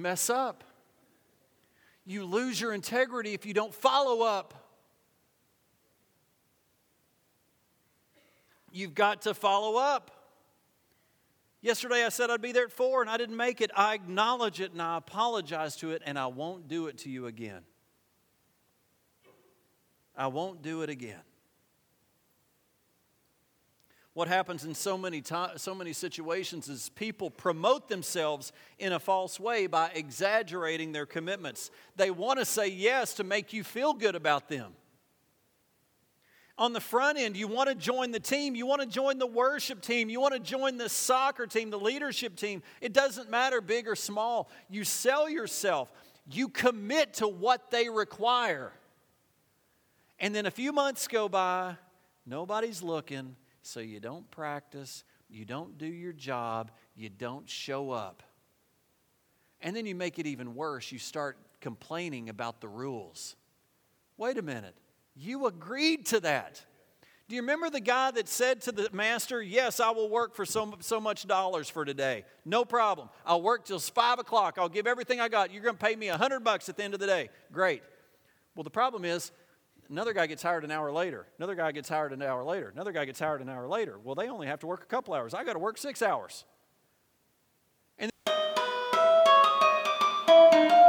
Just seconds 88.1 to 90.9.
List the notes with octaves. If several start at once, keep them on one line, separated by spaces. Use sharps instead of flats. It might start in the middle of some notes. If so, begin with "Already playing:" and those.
D#5
B4
E5
C#5
D#6
D#5
D6
D6
E4
D#4
F5